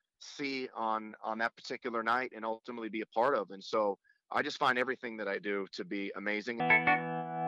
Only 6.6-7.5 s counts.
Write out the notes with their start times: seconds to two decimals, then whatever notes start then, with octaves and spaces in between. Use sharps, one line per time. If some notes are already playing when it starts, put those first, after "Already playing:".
Already playing: E3 B3
6.70 E4 A4
6.87 D4 F#4